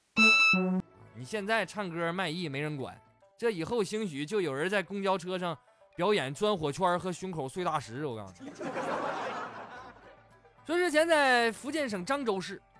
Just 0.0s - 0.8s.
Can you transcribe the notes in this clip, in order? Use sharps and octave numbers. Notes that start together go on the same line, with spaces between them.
A3 E6
F#3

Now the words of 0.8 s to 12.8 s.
你现在唱歌卖艺没人管，这以后兴许就有人在公交车上表演钻火圈和胸口碎大石。我告诉你，说之前在福建省漳州市，